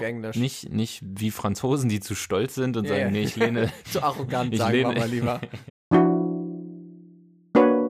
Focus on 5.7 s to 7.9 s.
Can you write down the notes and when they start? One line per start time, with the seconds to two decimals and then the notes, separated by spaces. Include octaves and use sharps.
5.91 F3 D4 E4 F#4
7.55 A#3 D4 F#4 B4 C#5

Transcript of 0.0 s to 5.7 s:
genug Englisch. nicht nicht wie Franzosen, die zu stolz sind und Ja, sagen, nee, ich lehne, Zu arrogant, ich sagen wir lehne, mal lieber.